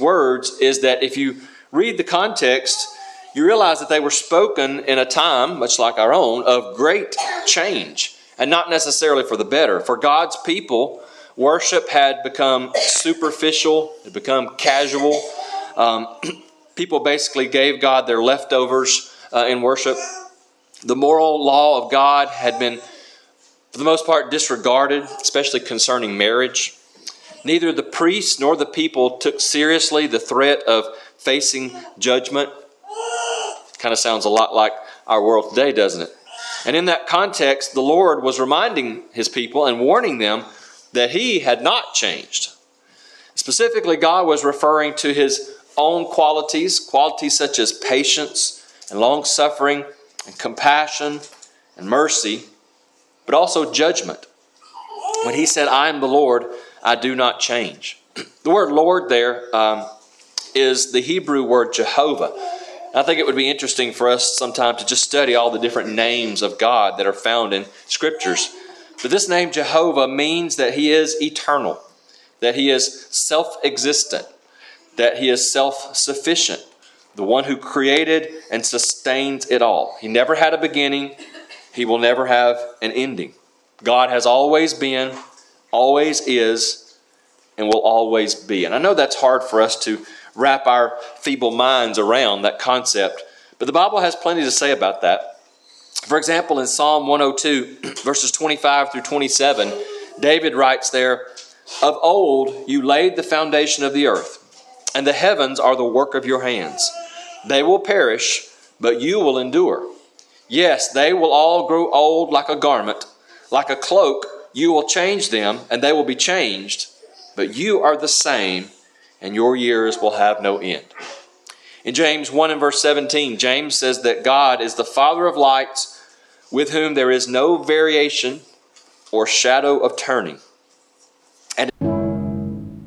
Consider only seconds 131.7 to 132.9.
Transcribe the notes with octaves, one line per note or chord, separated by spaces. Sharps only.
F#1 G#2 D#3 C#4 E4